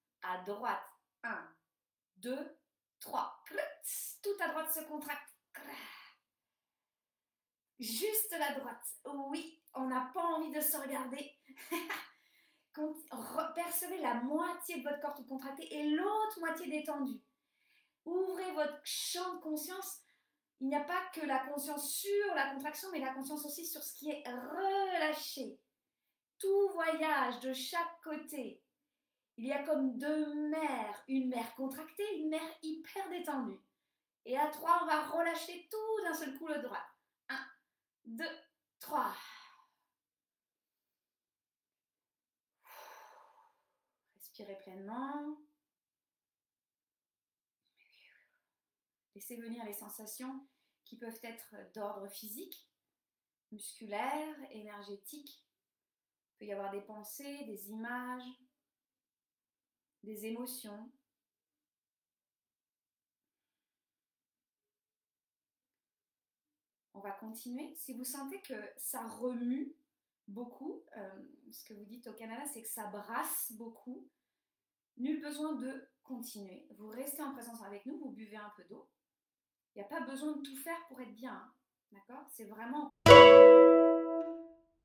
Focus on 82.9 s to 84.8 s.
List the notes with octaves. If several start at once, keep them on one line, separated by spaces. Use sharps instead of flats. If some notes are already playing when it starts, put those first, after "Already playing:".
E4 B4 C#5